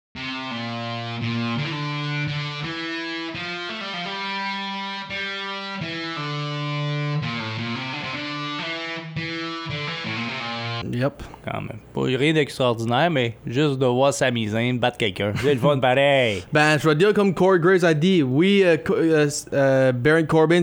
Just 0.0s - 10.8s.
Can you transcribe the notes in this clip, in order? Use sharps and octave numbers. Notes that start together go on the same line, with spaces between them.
C3
A#2
A#2
D3
E3
D3
D3
E3
F3
A3
G3
F3
G3
G3
E3
D3
A#2
A2
A#2
C3
D3
C3
D3
F3
E3
E3
D3
E3
A2
A#2
C3
A#2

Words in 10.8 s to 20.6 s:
Yep. Quand même. Pas rien d'extraordinaire, mais juste de voir Sami Zayn battre quelqu'un. C'est le fun pareil. Ben, je vais dire comme Corey Graves a dit, oui, euh, euh, euh, Baron Corbin,